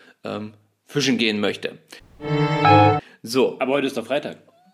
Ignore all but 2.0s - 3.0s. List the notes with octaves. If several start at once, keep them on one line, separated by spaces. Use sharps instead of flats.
D3 D#3 A4
G#2 F#5 G#5 E6